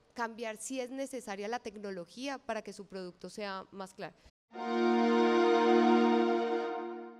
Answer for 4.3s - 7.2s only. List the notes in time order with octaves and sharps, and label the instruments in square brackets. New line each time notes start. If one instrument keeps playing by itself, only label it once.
[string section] A#3 D#4 F4 A#4 F#5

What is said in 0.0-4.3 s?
cambiar si es necesaria la tecnología para que su producto sea más claro.